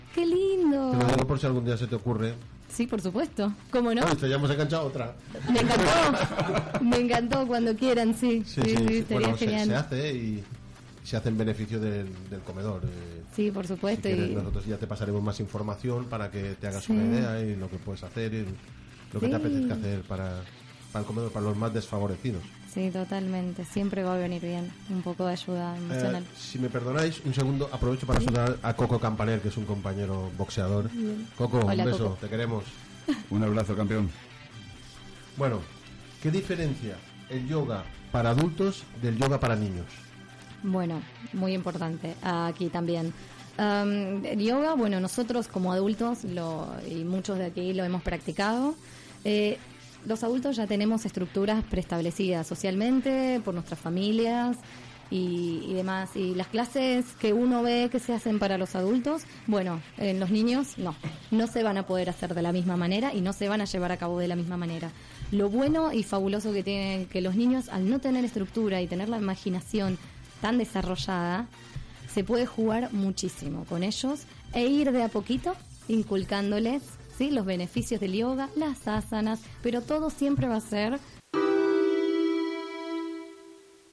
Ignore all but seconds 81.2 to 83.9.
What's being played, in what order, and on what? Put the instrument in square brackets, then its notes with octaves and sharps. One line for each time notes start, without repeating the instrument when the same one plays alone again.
[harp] D#4 G4 B4 [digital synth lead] E4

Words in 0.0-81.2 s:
¡Qué lindo! Te lo digo por si algún día se te ocurre. Sí, por supuesto. ¿Cómo no? Ah, esto ya hemos enganchado otra. Me encantó. Me encantó cuando quieran, sí. Sí, Sí, sí, sí, sí. estaría Bueno, se, genial. se hace y se hace en beneficio del, del comedor. eh. Sí, por Si supuesto. quieres, y- nosotros ya te pasaremos más información para que te hagas Sí. una idea y lo que puedes hacer y lo que Sí. te apetezca hacer para, para el comedor, para los más desfavorecidos. Sí, totalmente. Siempre va a venir bien un poco de ayuda emocional. Eh, si me perdonáis, un segundo, aprovecho para saludar a Coco Campaner, que es un compañero boxeador. Bien. Coco, Hola, un beso, Coco. te queremos. Un abrazo, campeón. Bueno, ¿qué diferencia el yoga para adultos del yoga para niños? Bueno, muy importante aquí también. Yoga, bueno, nosotros como adultos, lo, y muchos de aquí lo hemos practicado, eh, los adultos ya tenemos estructuras preestablecidas socialmente, por nuestras familias y, y demás. Y las clases que uno ve que se hacen para los adultos, bueno, en los niños no, no se van a poder hacer de la misma manera y no se van a llevar a cabo de la misma manera. Lo bueno y fabuloso que tienen que los niños, al no tener estructura y tener la imaginación tan desarrollada, se puede jugar muchísimo con ellos e ir de a poquito inculcándoles ¿sí? los beneficios del yoga, las asanas, pero todo siempre va a ser